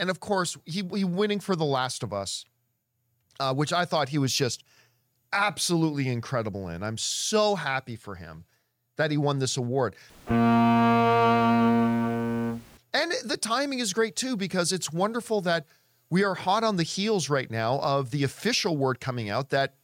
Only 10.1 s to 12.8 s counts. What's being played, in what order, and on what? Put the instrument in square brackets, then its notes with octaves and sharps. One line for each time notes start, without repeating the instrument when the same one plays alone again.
[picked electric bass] A#2 [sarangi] A#3